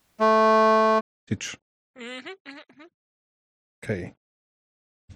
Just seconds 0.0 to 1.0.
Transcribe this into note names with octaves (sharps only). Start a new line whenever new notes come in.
A3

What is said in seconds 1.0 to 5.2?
Stitch. Mhm, mhm, mhm. Okej.